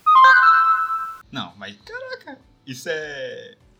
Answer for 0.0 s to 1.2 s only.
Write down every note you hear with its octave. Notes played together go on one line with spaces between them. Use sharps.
D#6
C6
G6
F#6
E6